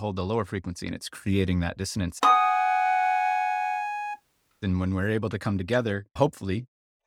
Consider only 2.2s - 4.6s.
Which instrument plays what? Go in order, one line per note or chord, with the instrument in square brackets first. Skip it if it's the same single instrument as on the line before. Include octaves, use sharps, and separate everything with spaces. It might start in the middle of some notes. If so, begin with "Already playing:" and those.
[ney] F#5 [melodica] G#5 [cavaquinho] D#6